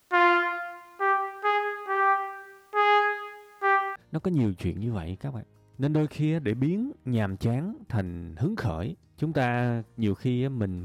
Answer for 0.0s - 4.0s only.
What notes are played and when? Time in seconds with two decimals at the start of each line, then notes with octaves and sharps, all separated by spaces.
0.13 F4
1.00 G4
1.44 G#4
1.88 G4
2.75 G#4
3.63 G4